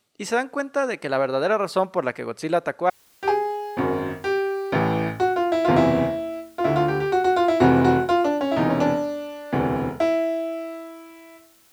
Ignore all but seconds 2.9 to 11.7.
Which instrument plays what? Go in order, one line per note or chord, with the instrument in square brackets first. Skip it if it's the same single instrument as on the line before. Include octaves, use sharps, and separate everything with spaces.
[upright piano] G4
G#4
G#1 F#2 D#3
G4
A1 A2 E3
F#4
F4
E4
F#1 E2 C3 E3 F4
E4
F4
D2 D3 E4
F4
G4
G4
F#4
F#4
F4
E4
F1 F2 C3 E3 F#4
F#4
F4
D4
C#4
E4
E1 E2 C3 E3 D#4
C#4
D4
E1 D2 C3 E3
E4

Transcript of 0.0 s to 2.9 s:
Y se dan cuenta de que la verdadera razón por la que Godzilla atacó a